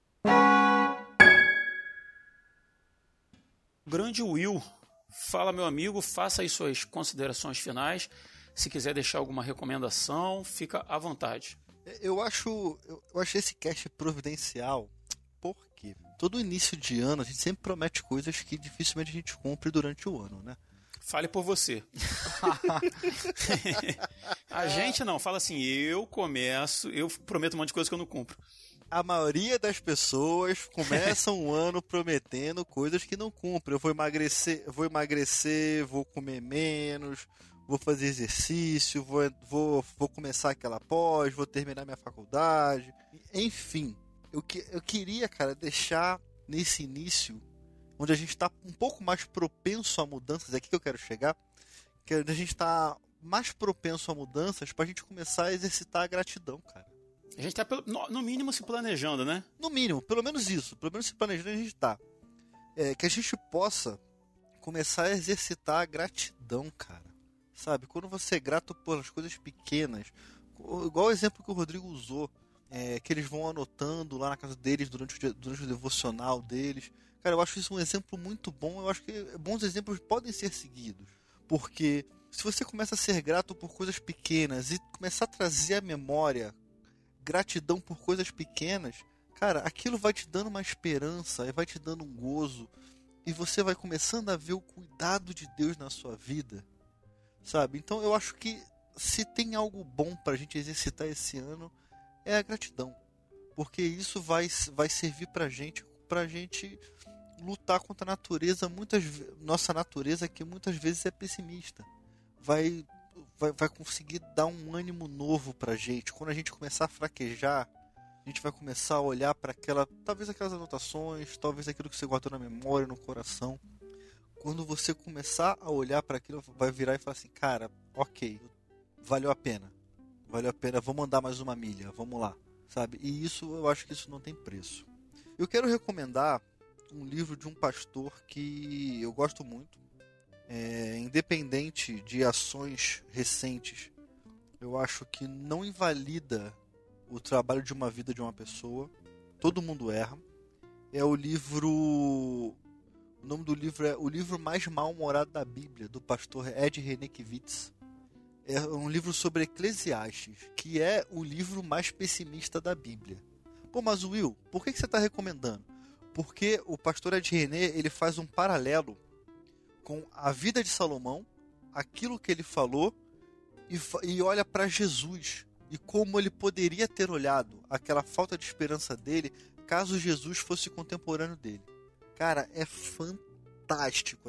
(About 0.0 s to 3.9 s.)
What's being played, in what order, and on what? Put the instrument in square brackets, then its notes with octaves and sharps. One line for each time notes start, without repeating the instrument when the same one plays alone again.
[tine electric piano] G#3 F#5 [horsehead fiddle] C#4 B4
[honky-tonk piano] G#6 C#7